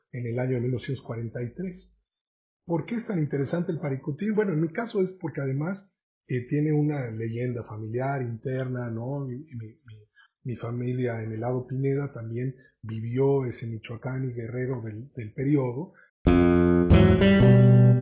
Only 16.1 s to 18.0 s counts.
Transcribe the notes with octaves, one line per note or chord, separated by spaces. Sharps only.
F2
E2 G#2 E3 F#3
G3
B2 G3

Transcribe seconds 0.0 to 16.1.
en el año de 1943. ¿Por qué es tan interesante el Paricutín? Bueno, en mi caso es porque además eh, tiene una leyenda familiar interna, ¿no? Familia en el lado Pineda también vivió ese Michoacán y guerrero del, del periodo